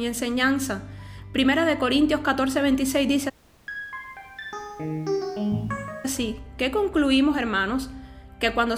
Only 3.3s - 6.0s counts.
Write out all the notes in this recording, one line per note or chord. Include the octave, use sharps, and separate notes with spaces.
G#6
C6
G5
A6
G#4
D#3
G4
F#4
G#3
A1
C#5
D#5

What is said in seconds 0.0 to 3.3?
y enseñanza. Primera de Corintios 14:26 dice